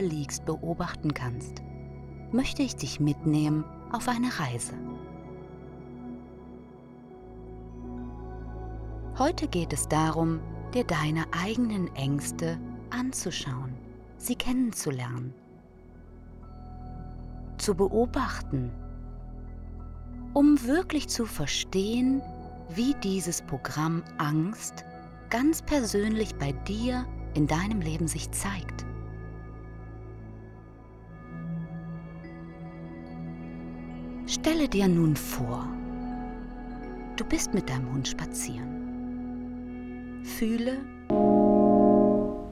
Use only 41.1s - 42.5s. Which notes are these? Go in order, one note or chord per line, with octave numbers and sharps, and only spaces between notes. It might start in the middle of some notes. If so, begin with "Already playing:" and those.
Already playing: B2 G#3 D4 F4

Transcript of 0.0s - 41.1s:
liegst, beobachten kannst, möchte ich dich mitnehmen auf eine Reise. Heute geht es darum, dir deine eigenen Ängste anzuschauen, sie kennenzulernen, zu beobachten, um wirklich zu verstehen, wie dieses Programm Angst ganz persönlich bei dir in deinem Leben sich zeigt. Stelle dir nun vor, du bist mit deinem Hund spazieren. Fühle,